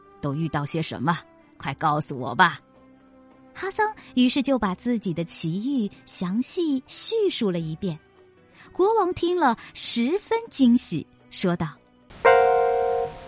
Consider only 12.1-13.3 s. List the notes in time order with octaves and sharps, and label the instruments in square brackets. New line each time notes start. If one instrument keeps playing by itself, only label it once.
[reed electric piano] A#4 C5 F5 F#5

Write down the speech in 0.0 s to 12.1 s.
都遇到些什么？快告诉我吧。”哈桑于是就把自己的奇遇详细叙述了一遍，国王听了十分惊喜，说道